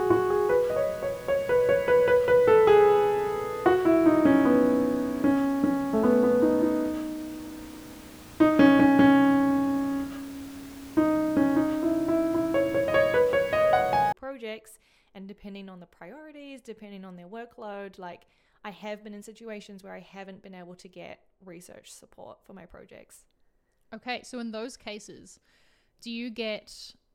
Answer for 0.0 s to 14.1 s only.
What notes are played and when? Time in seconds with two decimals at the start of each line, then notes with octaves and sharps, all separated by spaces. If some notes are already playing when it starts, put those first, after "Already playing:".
Already playing: F#4 G#4
0.10 F#4
0.30 G#4
0.49 B4
0.70 D#5
0.76 C#5
1.03 C#5
1.28 C#5
1.49 B4
1.69 C#5
1.88 B4
2.08 B4
2.28 B4
2.47 A4
2.67 G#4
3.66 F#4
3.85 E4
4.06 D#4
4.25 C#4
4.45 B3
5.24 C#4
5.64 C#4
5.93 A3
6.03 B3
6.23 B3
6.42 D#4
6.62 D#4
8.40 D#4
8.59 C#4
8.80 C#4
8.99 C#4
10.97 D#4
11.37 C#4
11.56 D#4
11.83 E4
12.08 E4
12.34 E4
12.54 C#5
12.74 C#5
12.88 D#5
12.94 C#5
13.14 B4
13.33 C#5
13.53 D#5
13.73 F#5
13.93 G#5